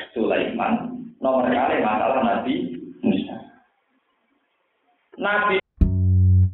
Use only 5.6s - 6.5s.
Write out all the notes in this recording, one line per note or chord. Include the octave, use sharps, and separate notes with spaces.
F#2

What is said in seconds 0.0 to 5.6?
Sulaiman, nomor kali masalah Nabi Musa. Nabi